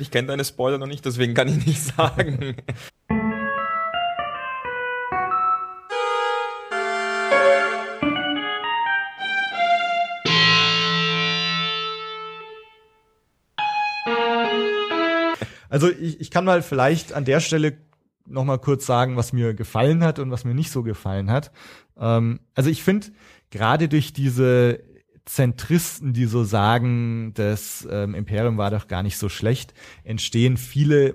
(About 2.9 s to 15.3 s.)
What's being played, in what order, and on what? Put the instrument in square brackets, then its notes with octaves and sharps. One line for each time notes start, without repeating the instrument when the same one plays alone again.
[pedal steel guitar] A3
C#5
E5
F5
D5
C5
B4
F#4
E6
[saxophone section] G#4 A#4 B4
A3 G4 F5
[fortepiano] C#5
[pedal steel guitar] D4
F#5
G#4
A#5
G5
[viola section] G5
F5
[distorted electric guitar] A4 C6
[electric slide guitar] G#5
A#3
G#4
E4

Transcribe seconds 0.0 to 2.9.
Ich kenne deine Spoiler noch nicht, deswegen kann ich nicht sagen.